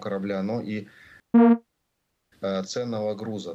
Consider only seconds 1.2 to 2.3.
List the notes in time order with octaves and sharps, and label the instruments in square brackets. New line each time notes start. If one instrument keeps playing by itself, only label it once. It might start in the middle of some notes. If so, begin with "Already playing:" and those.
[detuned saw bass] A#3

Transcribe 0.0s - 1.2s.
корабля, но и